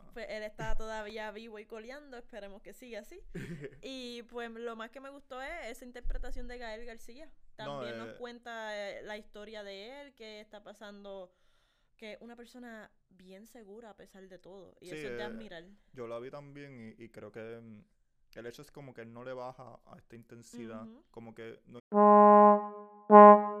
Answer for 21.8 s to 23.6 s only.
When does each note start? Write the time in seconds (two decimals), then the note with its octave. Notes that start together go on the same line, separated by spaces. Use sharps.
21.95 G#3
23.11 G#3